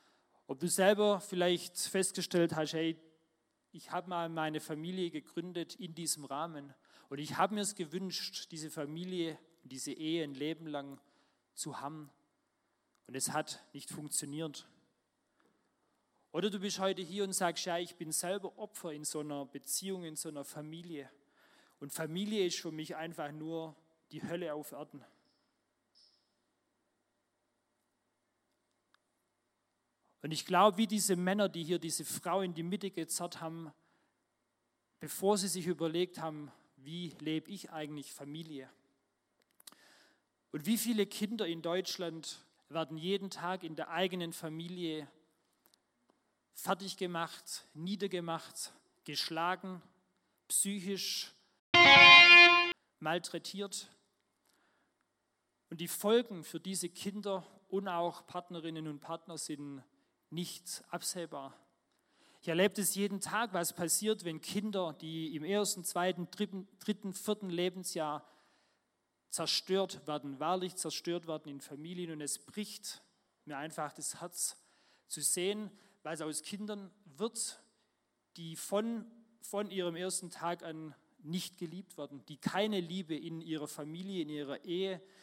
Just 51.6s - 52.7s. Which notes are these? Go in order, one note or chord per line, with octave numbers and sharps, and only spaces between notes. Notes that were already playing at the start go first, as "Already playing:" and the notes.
F4
C#4
F4